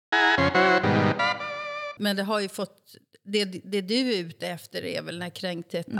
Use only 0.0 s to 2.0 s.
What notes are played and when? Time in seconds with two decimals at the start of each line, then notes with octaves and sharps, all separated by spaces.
0.12 E4 G#4 F#5 G#5 A#5
0.38 F2 C#3 C#4 C6
0.55 F#3 E4 F#4 C5 C#5
0.83 G#2 B2 D#3 G3
1.19 D5 F5 B5
1.40 D5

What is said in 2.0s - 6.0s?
Men det har ju fått... Det, det du är ute efter är väl när kränkthet mm.